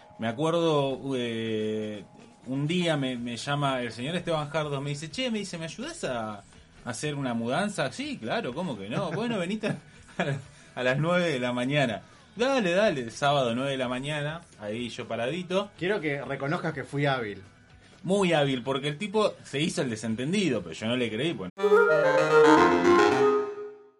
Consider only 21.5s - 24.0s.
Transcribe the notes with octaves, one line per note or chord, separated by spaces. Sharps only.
G3 G#4
G#4
A#4
D#3 D#5
D5
D3 C5
D#3
D#3 A#4
D3 D#4
F2 F4
F2
G2 F4
G#2
C3
G#4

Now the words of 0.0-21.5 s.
me acuerdo eh, un día me, me llama el señor Esteban Jardos, me dice, che, me dice, ¿me ayudas a, a hacer una mudanza? Sí, claro, ¿cómo que no? Bueno, venite a, la- a las 9 de la mañana. Dale, dale, sábado 9 de la mañana, ahí yo paradito. Quiero que reconozcas que fui hábil. Muy hábil, porque el tipo se hizo el desentendido, pero yo no le creí, porque